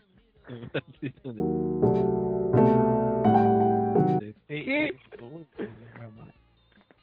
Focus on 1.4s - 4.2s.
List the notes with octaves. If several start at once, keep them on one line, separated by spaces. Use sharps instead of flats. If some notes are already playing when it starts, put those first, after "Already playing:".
Already playing: D#2 D#3 F#3
C2 C3 F#3 A3
C2 B2 A3
A2 G3 F#5
G5
F#5
F#5
C3 D#3 F#3 F#5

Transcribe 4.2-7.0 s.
Sí.